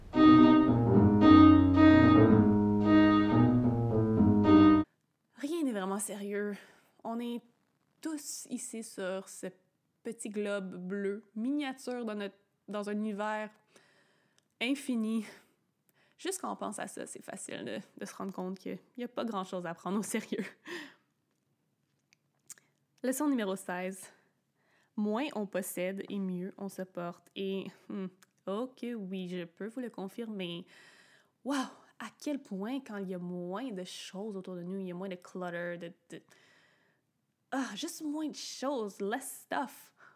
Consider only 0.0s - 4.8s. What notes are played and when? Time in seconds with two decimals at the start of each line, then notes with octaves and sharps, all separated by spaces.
0.14 C3 D#4
0.25 B2
0.36 C3
0.68 A#2
0.86 G2
0.95 G#2
1.21 F#2 D#4
1.75 D#4
1.89 B2
2.02 A#2
2.15 A2
2.29 G#2
2.83 D#4
3.32 A#2
3.37 B2
3.64 A#2
3.91 A2
4.17 G#2
4.45 G2 D#4